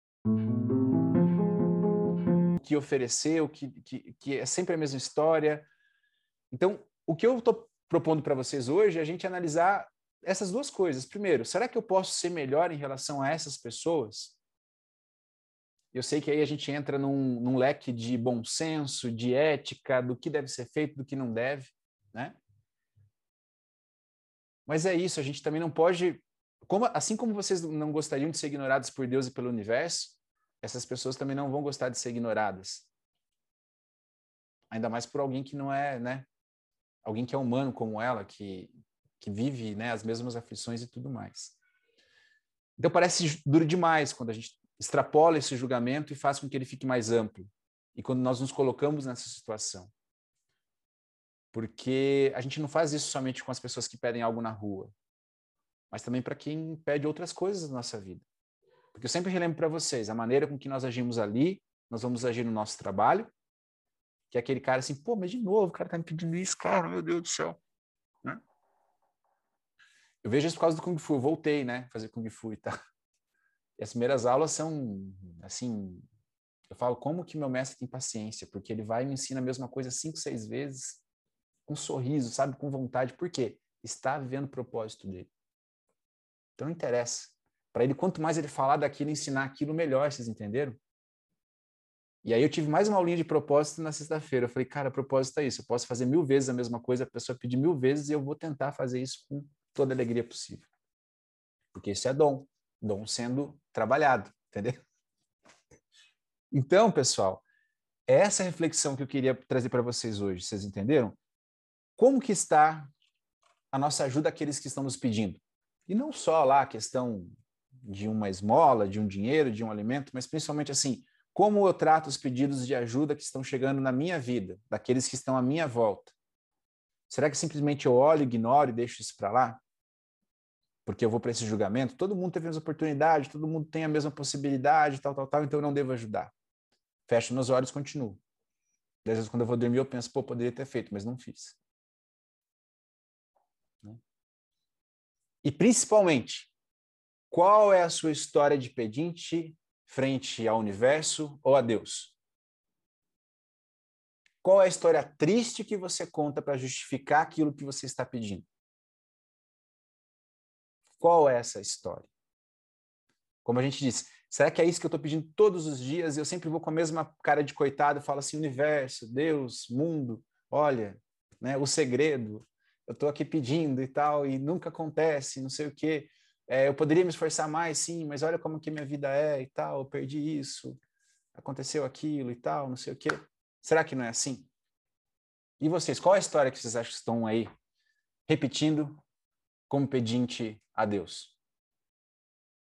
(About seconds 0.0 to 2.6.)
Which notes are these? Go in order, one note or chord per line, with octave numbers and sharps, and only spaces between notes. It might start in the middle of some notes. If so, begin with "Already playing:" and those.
A2
B2
C3
E3
F3
G#3
F3
G#3
F3
F3